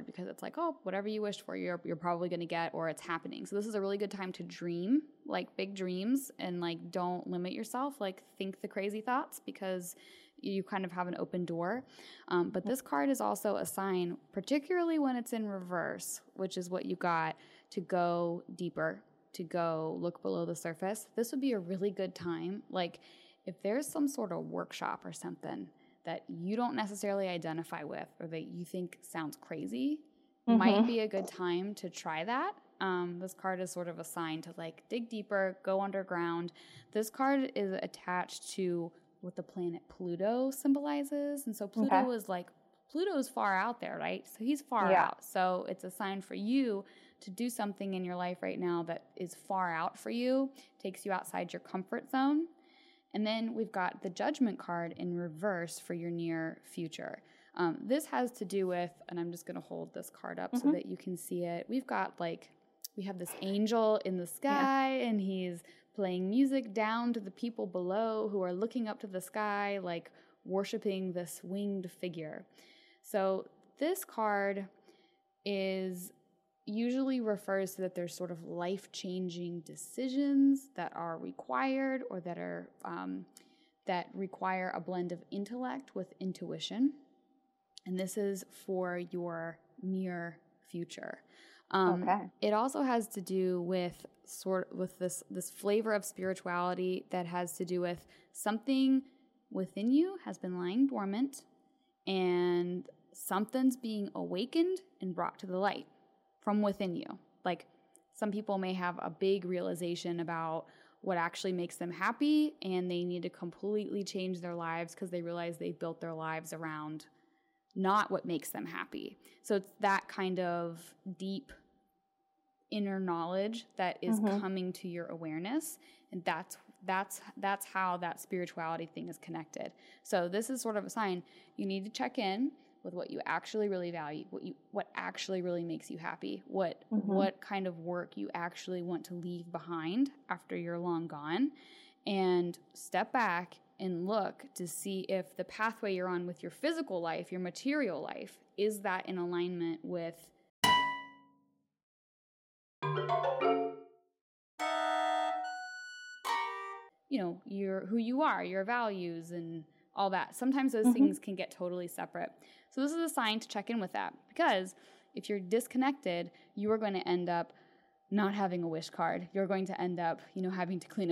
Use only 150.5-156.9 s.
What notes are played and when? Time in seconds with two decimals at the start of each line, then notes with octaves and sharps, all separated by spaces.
150.64 B5
152.82 D3 G4 C6
152.94 F#4 G#4 A#4 D5
153.09 E5 F5 A#5 C6 C#6
153.23 A#4 C5 C#5 G5 A5 A#5
153.40 C#4 F#4 G#4 A4 F5
154.60 D#4 E5 F#5 A5
155.44 F#6
156.25 G4 A#4 B5 C#6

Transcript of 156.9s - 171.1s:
you know, your who you are, your values and all that. Sometimes those mm-hmm. things can get totally separate. So this is a sign to check in with that because if you're disconnected, you are going to end up not having a wish card, you're going to end up, you know, having to clean